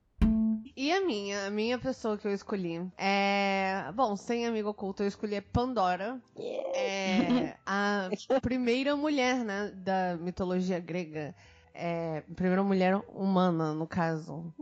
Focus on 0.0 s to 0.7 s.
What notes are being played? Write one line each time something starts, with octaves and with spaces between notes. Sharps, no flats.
A3